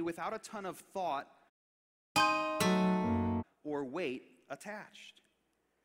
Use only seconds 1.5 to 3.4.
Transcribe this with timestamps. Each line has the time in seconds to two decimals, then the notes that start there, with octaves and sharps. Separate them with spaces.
2.16 D#4 G#5 C6 G6
2.60 F#3 A3
3.02 F#2 A#3